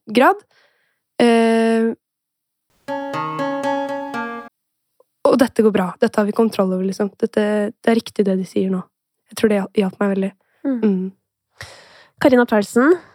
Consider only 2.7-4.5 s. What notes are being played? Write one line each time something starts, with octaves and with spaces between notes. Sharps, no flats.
C#4
D#3
C#4
C#4
C#4
A#3